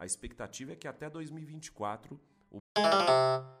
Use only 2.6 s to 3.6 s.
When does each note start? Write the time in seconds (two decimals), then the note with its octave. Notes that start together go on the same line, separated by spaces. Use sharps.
2.76 G#3
2.84 E3
2.92 G3
3.00 F3
3.08 C3